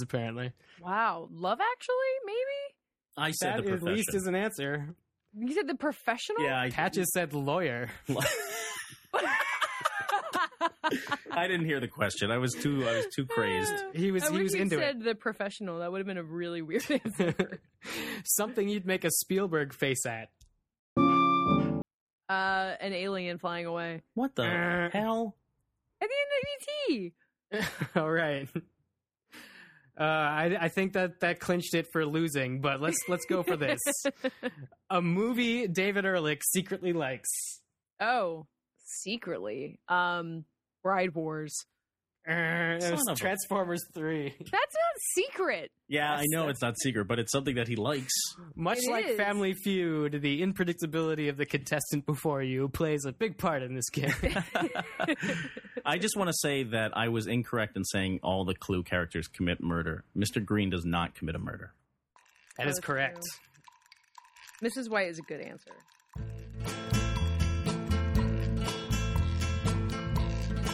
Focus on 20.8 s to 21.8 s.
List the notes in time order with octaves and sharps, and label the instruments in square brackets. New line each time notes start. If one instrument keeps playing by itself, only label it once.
[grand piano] C#3 F3 C#4 [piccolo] D6
[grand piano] E2 D3 G3 C#4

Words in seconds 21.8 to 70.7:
uh, an alien flying away What the Uh. hell? at the end of ET. All right. Uh, I, I think that that clinched it for losing, but let's let's go for this. a movie David Ehrlich secretly likes. Oh, secretly. Um, Bride Wars. Uh, it was of a- Transformers Three. That's not secret. Yeah, I That's- know it's not secret, but it's something that he likes. Much It like is. Family Feud, the unpredictability of the contestant before you plays a big part in this game. I just want to say that I was incorrect in saying all the Clue characters commit murder. Mr. Green does not commit a murder. that is That's correct. Mrs. White is a good answer.